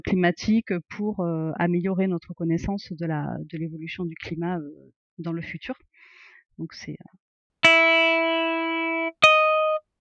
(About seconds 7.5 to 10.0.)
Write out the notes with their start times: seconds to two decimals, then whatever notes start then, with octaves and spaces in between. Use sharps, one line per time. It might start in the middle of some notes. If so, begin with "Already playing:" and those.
7.65 E4
9.24 D#5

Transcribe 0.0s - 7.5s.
climatiques pour améliorer notre connaissance de la de l'évolution du climat dans le futur. Donc c'est